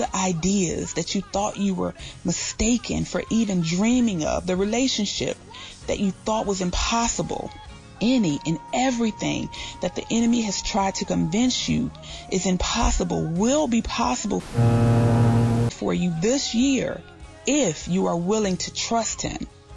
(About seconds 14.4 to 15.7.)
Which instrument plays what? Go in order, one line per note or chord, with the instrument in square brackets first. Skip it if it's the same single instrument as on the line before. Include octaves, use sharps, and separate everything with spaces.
[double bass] G#1 A#2